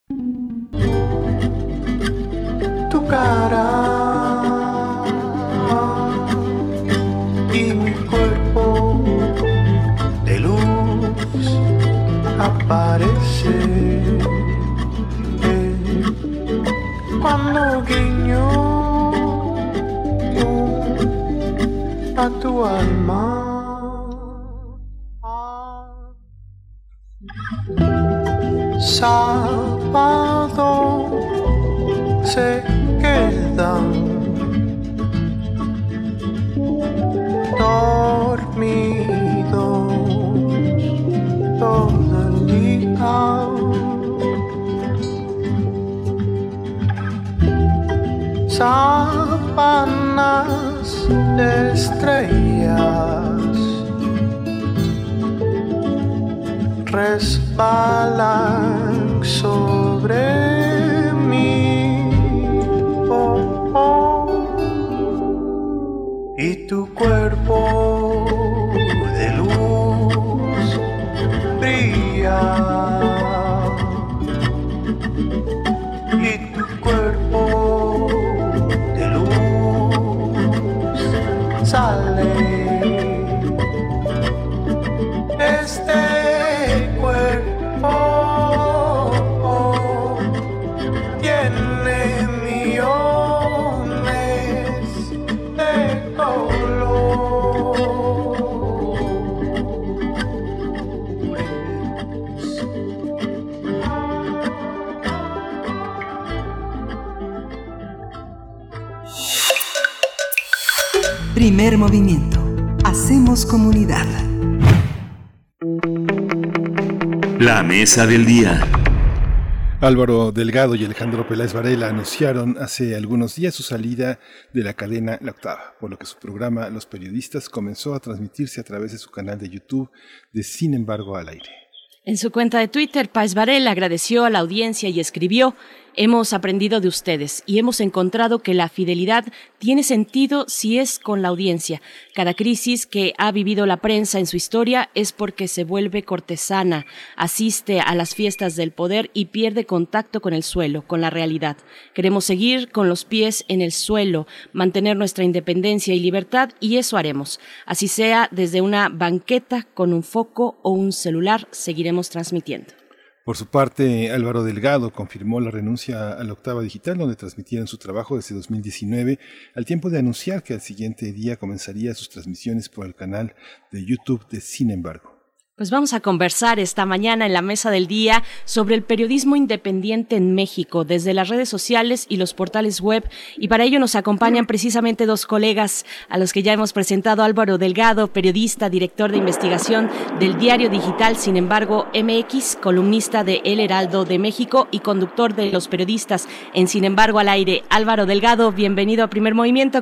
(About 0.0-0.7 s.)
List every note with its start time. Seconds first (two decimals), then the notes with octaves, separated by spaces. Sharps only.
0.10 C#4
0.19 B3
0.35 B3
0.50 A#3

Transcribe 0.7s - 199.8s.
tu cara. Aparece cuando guiño a tu alma. Sábado se Sábanas estrellas resbalan sobre mí. Oh, oh. Y tu cuerpo de luz brilla. Primer movimiento. Hacemos comunidad. La mesa del día. Álvaro Delgado y Alejandro Peláez Varela anunciaron hace algunos días su salida de la cadena La Octava, por lo que su programa Los Periodistas comenzó a transmitirse a través de su canal de YouTube de Sin embargo al aire. En su cuenta de Twitter, Páez Varela agradeció a la audiencia y escribió, Hemos aprendido de ustedes y hemos encontrado que la fidelidad tiene sentido si es con la audiencia. Cada crisis que ha vivido la prensa en su historia es porque se vuelve cortesana, asiste a las fiestas del poder y pierde contacto con el suelo, con la realidad. Queremos seguir con los pies en el suelo, mantener nuestra independencia y libertad y eso haremos. Así sea desde una banqueta con un foco o un celular, seguiremos transmitiendo. Por su parte, Álvaro Delgado confirmó la renuncia a la octava digital, donde transmitían su trabajo desde 2019, al tiempo de anunciar que al siguiente día comenzaría sus transmisiones por el canal de YouTube de Sin embargo. Pues vamos a conversar esta mañana en la mesa del día sobre el periodismo independiente en México, desde las redes sociales y los portales web. Y para ello nos acompañan precisamente dos colegas a los que ya hemos presentado, Álvaro Delgado, periodista, director de investigación del diario digital, sin embargo, MX, columnista de El Heraldo de México y conductor de los periodistas en Sin embargo al aire. Álvaro Delgado, bienvenido a Primer Movimiento.